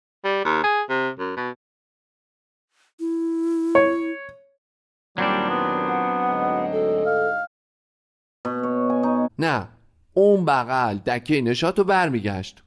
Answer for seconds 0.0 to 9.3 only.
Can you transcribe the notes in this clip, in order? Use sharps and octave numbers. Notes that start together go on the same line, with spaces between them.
G3
D#2
G#4
C3
F#2
B2
E4
C#5
D#2 A#2 F#3 G3 C4 D4
B3
F#5
D2 G#2 D#5
A4
F5
B2
C#5
G#5
D#4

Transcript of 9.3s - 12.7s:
نه اون بغل دکه نشاتو برمیگشت.